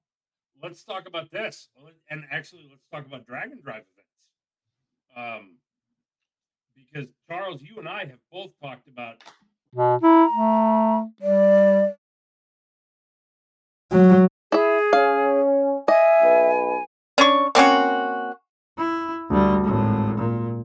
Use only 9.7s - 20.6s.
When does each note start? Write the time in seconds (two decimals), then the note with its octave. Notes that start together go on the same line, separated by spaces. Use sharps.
9.75 B2
10.03 E4 A#5
10.32 A3
11.22 G3 D5
13.92 F#3
14.52 E4 G#4 E5
14.93 C#4 F5
15.88 D#5 E5 G#5
16.21 B1 B4
17.18 C#4 D4 C#6
17.55 A#3 C4 C#4 F#4
18.78 E4
19.30 D2 G3
19.64 G#1 A2
20.17 A#2